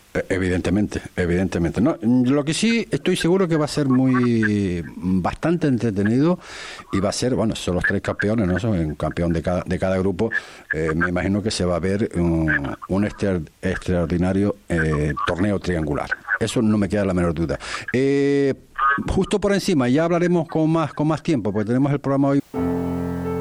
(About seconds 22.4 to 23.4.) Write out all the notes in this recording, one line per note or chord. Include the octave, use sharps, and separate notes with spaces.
F1 F2 C3 A4
A4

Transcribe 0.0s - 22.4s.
E, evidentemente, evidentemente. No, lo que sí estoy seguro que va a ser muy bastante entretenido y va a ser, bueno, son los tres campeones, ¿no? Son un campeón de cada, de cada grupo. Eh, me imagino que se va a ver un, un extraordinario eh, torneo triangular. Eso no me queda la menor duda. Eh, justo por encima, ya hablaremos con más con más tiempo, porque tenemos el programa hoy